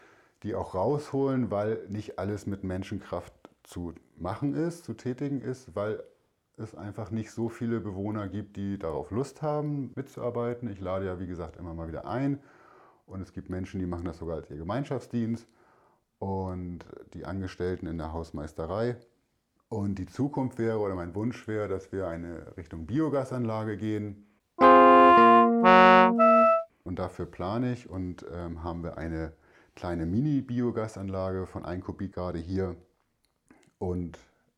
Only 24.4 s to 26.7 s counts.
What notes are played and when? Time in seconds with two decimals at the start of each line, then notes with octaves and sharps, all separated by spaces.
24.61 C4 F4 G#4 C5
25.17 A#3
25.64 F#3
26.19 E5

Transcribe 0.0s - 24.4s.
die auch rausholen, weil nicht alles mit Menschenkraft zu machen ist, zu tätigen ist, weil es einfach nicht so viele Bewohner gibt, die darauf Lust haben, mitzuarbeiten. Ich lade ja, wie gesagt, immer mal wieder ein. Und es gibt Menschen, die machen das sogar als ihr Gemeinschaftsdienst und die Angestellten in der Hausmeisterei. Und die Zukunft wäre oder mein Wunsch wäre, dass wir eine Richtung Biogasanlage gehen.